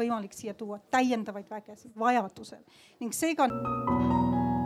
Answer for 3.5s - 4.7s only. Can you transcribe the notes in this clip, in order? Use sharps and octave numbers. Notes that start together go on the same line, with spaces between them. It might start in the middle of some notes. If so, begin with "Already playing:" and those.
Already playing: B2 A#3 C#4 E6
D#6
E2 B2 F#3 B5
A#5
G#5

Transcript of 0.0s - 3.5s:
võimalik siia tuua täiendavaid vägesid vajadusel. ning seega